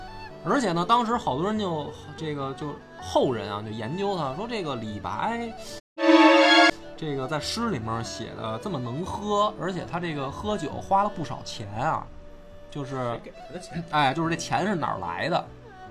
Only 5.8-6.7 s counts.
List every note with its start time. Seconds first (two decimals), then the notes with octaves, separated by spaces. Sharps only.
5.96 D#4 E4 C#5 A5
6.29 F5 C#6 F6 G#6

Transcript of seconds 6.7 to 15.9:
这个在诗里面写的这么能喝，而且他这个喝酒花了不少钱啊，就是哎，就是这钱是哪儿来的？